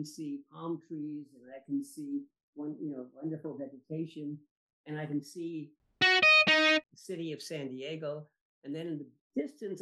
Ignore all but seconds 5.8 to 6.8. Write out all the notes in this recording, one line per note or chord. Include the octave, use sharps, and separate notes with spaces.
F#4
D#5
D#4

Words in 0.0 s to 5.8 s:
see palm trees, and I can see one, you know, wonderful vegetation, and I can see